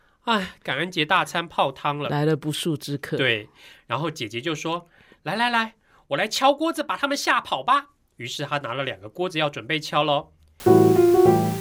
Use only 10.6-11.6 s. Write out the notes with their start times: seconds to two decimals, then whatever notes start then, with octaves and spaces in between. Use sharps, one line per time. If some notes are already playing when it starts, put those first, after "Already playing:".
10.66 A2 E3 G3 F#4
10.96 F4
11.14 F#4
11.25 A2 E3 G3 G4